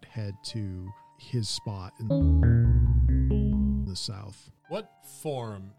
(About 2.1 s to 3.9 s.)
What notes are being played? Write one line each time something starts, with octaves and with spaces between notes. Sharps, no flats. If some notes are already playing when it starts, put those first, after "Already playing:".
Already playing: D#3 C#4
D#2
A#2
C2
C2
C3
G#3
C2